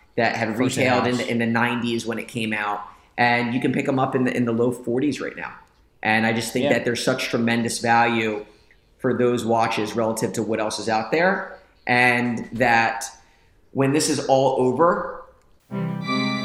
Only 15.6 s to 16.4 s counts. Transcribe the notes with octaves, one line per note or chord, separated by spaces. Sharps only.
C3 E3 G3
C3 G#3 D6 B6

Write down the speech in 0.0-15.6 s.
that had First retailed in the, in the 90s when it came out, and you can pick them up in the in the low 40s right now. And I just think yeah. that there's such tremendous value for those watches relative to what else is out there, and that when this is all over,